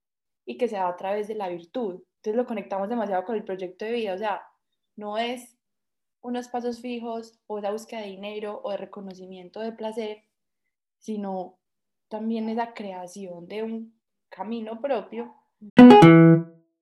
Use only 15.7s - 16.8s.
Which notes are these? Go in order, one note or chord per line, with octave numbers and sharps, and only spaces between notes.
B3
G#4
E3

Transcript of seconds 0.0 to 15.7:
y que se da a través de la virtud. Entonces lo conectamos demasiado con el proyecto de vida. O sea, no es unos pasos fijos o la búsqueda de dinero o de reconocimiento de placer, sino también esa creación de un camino propio